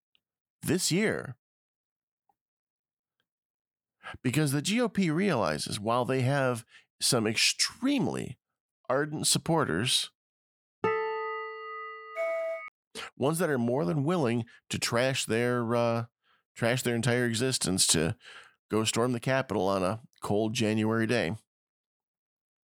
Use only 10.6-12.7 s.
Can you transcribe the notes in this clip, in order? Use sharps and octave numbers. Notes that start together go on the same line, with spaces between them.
A4 D#6 B6
E5 C#7